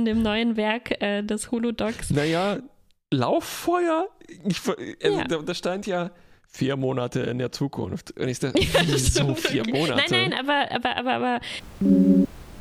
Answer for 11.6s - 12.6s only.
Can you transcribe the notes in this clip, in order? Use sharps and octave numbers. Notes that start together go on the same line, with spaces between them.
F#3 G3 C#4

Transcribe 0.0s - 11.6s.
dem neuen Werk äh, des Holodocs. Naja, Lauffeuer? Ich, also, ja. da, da stand ja vier Monate in der Zukunft. Und ich dachte, ja, so vier Monate? Nein, nein, aber, aber, aber, aber